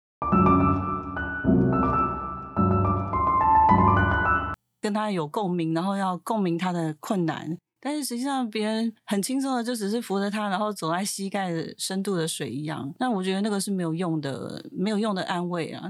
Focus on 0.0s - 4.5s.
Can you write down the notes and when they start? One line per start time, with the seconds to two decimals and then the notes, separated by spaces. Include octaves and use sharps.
0.22 D6
0.32 F#2 D3 F#3 E6
0.46 D6
0.60 E6
1.17 F#6
1.44 C2 C3 F#3
1.73 E6
1.83 D6
1.93 E6
2.56 G2 F#3 E6
2.71 E6
2.85 D6
3.13 C6
3.27 C6
3.41 A5
3.55 A5
3.69 G2 F#3 B5
3.78 C6
3.88 D6
3.97 F#6
4.11 F#6
4.25 E6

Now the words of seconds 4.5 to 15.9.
跟他有共鸣，然后要共鸣他的困难。但是实际上，别人很轻松的就只是扶着他，然后走在膝盖的深度的水一样。那我觉得那个是没有用的，没有用的安慰啊。